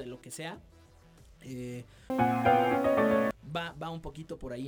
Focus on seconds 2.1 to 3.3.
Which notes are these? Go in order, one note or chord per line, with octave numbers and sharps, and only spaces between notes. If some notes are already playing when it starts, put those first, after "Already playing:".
Already playing: C4
A#2 F#5 G#5
B3 F5 G5
C#4
C#5 D#5
A3 D5
C#5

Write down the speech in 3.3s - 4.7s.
va, va un poquito por ahí.